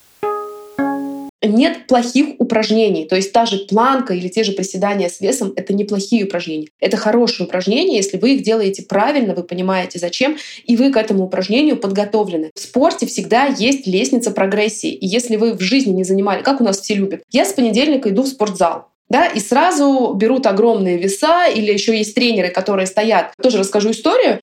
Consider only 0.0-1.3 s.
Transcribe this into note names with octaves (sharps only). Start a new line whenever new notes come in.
G#4
C#4